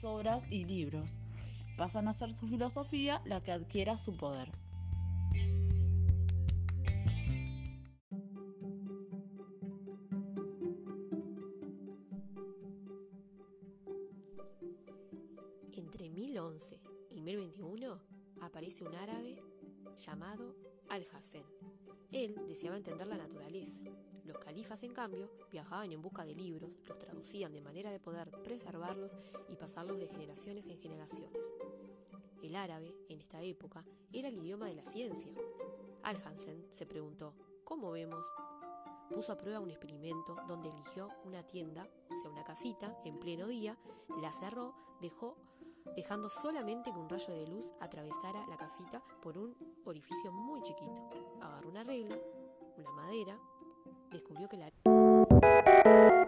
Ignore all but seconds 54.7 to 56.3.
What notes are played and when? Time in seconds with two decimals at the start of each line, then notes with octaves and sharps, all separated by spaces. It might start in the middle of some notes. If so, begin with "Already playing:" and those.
54.86 A3 F#4
55.31 D#2 G#2 B2 G3 B3
55.43 G#4 B4 E5 G#5
55.66 F#4 G4 D#5 E5 F#5 G5
55.85 A3 G#4 A4 B4 D#5 E5
56.09 F#4 F5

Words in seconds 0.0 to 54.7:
obras y libros. Pasan a ser su filosofía la que adquiera su poder. Entre 1011 y 1021 aparece un árabe llamado Al-Hassan. Él deseaba entender la naturaleza. Los califas, en cambio, viajaban en busca de libros, los traducían de manera de poder preservarlos y pasarlos de generaciones en generaciones. El árabe, en esta época, era el idioma de la ciencia. Al-Hassan se preguntó, ¿cómo vemos? Puso a prueba un experimento donde eligió una tienda, o sea, una casita, en pleno día, la cerró, dejó dejando solamente que un rayo de luz atravesara la casita por un orificio muy chiquito. Agarró una regla, una madera, descubrió que la